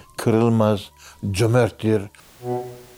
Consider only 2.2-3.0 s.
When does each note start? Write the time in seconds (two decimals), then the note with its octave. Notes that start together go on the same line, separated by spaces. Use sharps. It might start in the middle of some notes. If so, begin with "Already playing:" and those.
2.40 B2